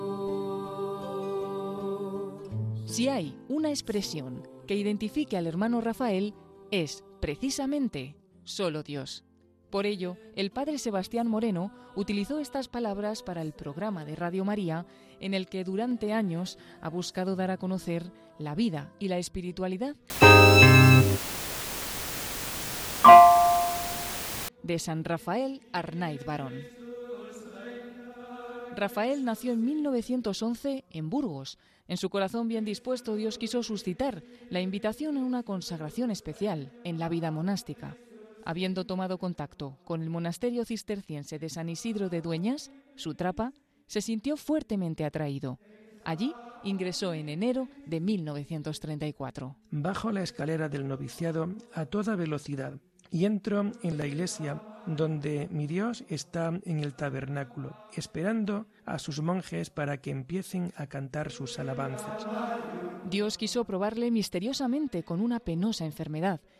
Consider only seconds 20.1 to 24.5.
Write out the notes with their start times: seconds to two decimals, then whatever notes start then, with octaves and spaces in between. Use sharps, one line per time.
20.22 G2 C4 D#4 G4 G#4 E6 D7
20.62 C3
23.04 F5 A5 C6 D6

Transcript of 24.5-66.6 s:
de San Rafael Arnaiz Barón. Rafael nació en 1911 en Burgos. En su corazón bien dispuesto Dios quiso suscitar la invitación a una consagración especial en la vida monástica. Habiendo tomado contacto con el monasterio cisterciense de San Isidro de Dueñas, su trapa, se sintió fuertemente atraído. Allí ingresó en enero de 1934. Bajo la escalera del noviciado a toda velocidad y entro en la iglesia donde mi Dios está en el tabernáculo, esperando a sus monjes para que empiecen a cantar sus alabanzas. Dios quiso probarle misteriosamente con una penosa enfermedad.